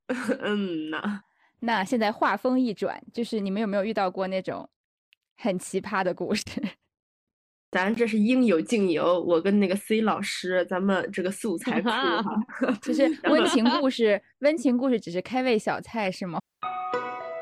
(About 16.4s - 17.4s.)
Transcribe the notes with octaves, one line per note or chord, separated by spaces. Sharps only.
F#4 F#5 D#6
B4
E5